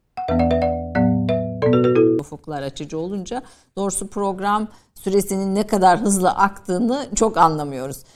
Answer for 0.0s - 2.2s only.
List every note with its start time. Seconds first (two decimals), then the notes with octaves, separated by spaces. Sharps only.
0.17 F#5
0.28 E2 E3 B3 B4 E5
0.39 D5 F#5
0.51 B4 E5
0.62 D5 F#5
0.95 A2 F#3 B3 D5 F#5
1.29 B4 E5
1.62 B2 B3 A4 D5
1.73 F#4 B4
1.84 F#4 B4
1.95 E4 A4